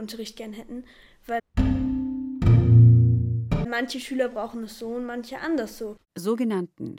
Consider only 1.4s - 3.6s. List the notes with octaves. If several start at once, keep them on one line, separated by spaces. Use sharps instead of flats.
C4 D4
F2 A#2
D3 D4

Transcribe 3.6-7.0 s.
manche Schüler brauchen es so und manche anders so. Sogenannten